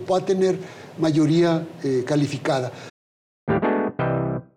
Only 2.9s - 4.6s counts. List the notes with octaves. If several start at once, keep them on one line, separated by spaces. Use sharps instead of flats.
D#2 A2 G3 G4 F5
G#3 A3 B3 D4 F#4 G#4
C2 E3 G3 D#5 E5 G5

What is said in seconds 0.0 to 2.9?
va a tener mayoría eh, calificada,